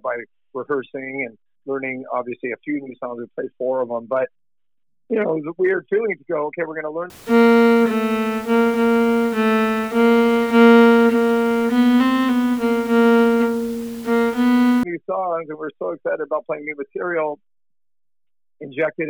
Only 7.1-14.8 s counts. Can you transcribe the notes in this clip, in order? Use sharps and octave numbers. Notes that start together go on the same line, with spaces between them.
A#3
A3
A#3
A#3
A3
A#3
A#3
A#3
B3
C4
B3
A#3
A#3
A#3
B3